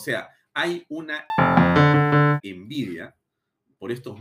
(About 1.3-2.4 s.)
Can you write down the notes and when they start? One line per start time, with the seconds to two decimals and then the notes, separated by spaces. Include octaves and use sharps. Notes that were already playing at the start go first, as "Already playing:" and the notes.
Already playing: A5
1.38 F1
1.57 F2
1.76 D3
1.94 D3
2.12 D3